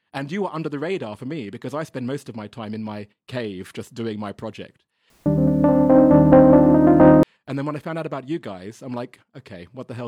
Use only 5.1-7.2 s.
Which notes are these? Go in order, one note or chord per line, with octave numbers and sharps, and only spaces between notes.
D#2 D#3 G3 D4
C4
D4
D4
C4
C4 D#4
D#2 D#3 G3 D4
C4 D#4
D4 F4
D#4
F4
D#2 D#3 G3 C4 D#4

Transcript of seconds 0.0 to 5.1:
And you are under the radar for me because I spend most of my time in my cave just doing my project.